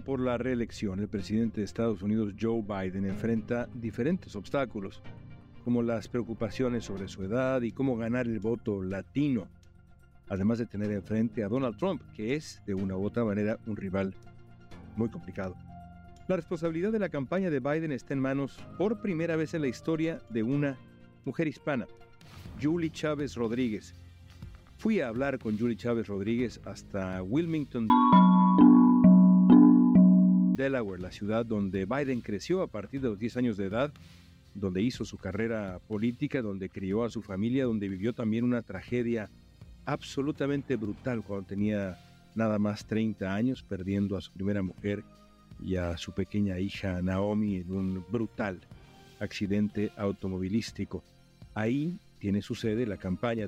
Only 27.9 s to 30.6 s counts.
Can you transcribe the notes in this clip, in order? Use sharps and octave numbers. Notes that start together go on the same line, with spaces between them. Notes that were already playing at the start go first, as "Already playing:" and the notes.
Already playing: B3 D4 A5 B5 C#6
F#3 B5
B3 D4
F#3
B3 D4
F#3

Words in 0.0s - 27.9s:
por la reelección, el presidente de Estados Unidos, Joe Biden, enfrenta diferentes obstáculos, como las preocupaciones sobre su edad y cómo ganar el voto latino, además de tener enfrente a Donald Trump, que es, de una u otra manera, un rival muy complicado. La responsabilidad de la campaña de Biden está en manos, por primera vez en la historia, de una mujer hispana, Julie Chávez Rodríguez. Fui a hablar con Julie Chávez Rodríguez hasta Wilmington,